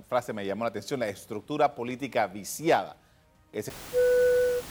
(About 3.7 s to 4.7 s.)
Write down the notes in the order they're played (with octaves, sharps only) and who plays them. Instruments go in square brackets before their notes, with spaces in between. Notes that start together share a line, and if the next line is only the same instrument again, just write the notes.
[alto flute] B4